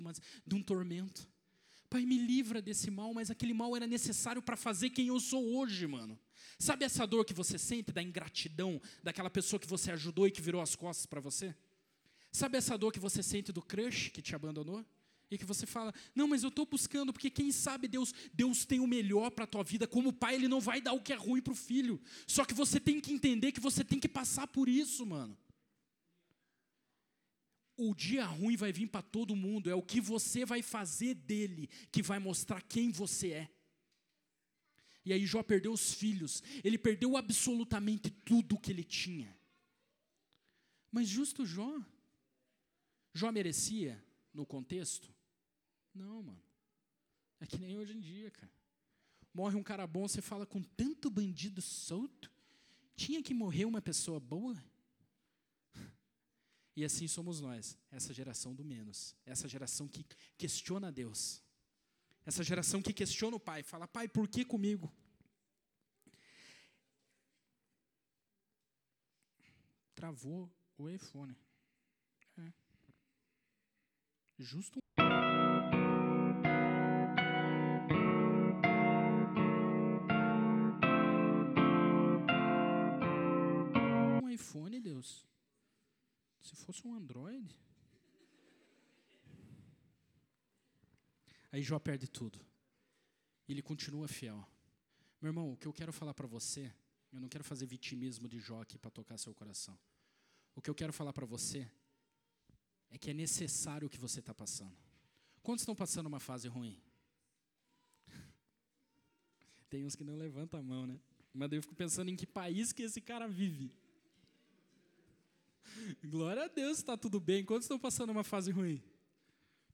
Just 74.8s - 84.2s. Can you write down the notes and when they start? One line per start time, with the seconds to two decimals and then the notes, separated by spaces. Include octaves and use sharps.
74.98 D#3 F#3 B3 E5
75.11 F5
75.22 E5
75.72 D#3 F#3 B3
76.44 D#3 F#3 B3 F5
77.18 D#3 F#3 B3 F#5
77.90 D#3 F#3 A3
78.64 D#3 F#3 A3 F5
79.37 D#3 F#3 A3
80.10 D#3 F#3 A3 F5
80.83 D3 F3 A3 C4 E5
81.57 D3 F3 A3 C4
82.29 D3 F3 A3 C4 F5
83.02 D3 F3 A3 C4
83.75 C#3 F3 A#3 C#4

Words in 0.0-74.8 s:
uma, de um tormento. Pai, me livra desse mal, mas aquele mal era necessário para fazer quem eu sou hoje, mano. Sabe essa dor que você sente da ingratidão daquela pessoa que você ajudou e que virou as costas para você? Sabe essa dor que você sente do crush que te abandonou? E que você fala, não, mas eu estou buscando, porque quem sabe Deus, Deus tem o melhor para a tua vida. Como pai, Ele não vai dar o que é ruim para o filho. Só que você tem que entender que você tem que passar por isso, mano. O dia ruim vai vir para todo mundo, é o que você vai fazer dele que vai mostrar quem você é. E aí Jó perdeu os filhos, ele perdeu absolutamente tudo que ele tinha. Mas justo Jó, Jó merecia no contexto? Não, mano. É que nem hoje em dia, cara. Morre um cara bom, você fala com tanto bandido solto, tinha que morrer uma pessoa boa? E assim somos nós, essa geração do menos, essa geração que questiona Deus, essa geração que questiona o Pai, fala, Pai, por que comigo? Travou o iPhone. Justo